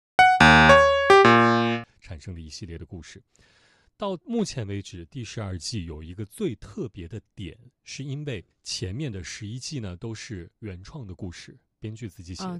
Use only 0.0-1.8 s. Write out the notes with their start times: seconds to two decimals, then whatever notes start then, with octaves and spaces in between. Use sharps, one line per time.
0.19 F#5
0.40 D#2
0.69 C#5
1.10 G4
1.25 A#2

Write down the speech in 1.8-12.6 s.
产生了一系列的故事。到目前为止，第十二季有一个最特别的点，是因为前面的十一季呢都是原创的故事，编剧自己写的。